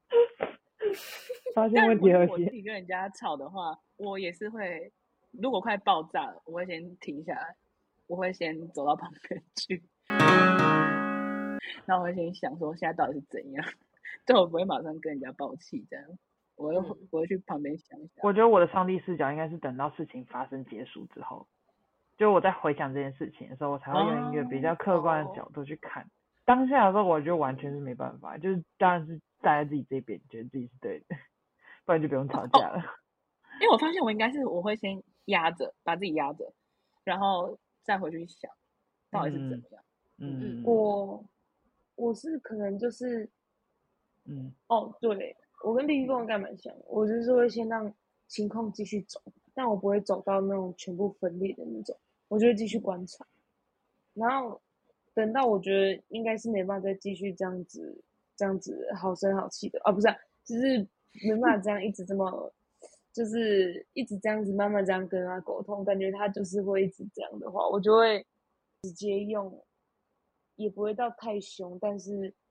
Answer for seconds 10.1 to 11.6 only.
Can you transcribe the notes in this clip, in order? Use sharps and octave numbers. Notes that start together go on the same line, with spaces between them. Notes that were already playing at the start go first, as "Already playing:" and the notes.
Already playing: G#3 C#4 F#4
D#3
F#3
D#3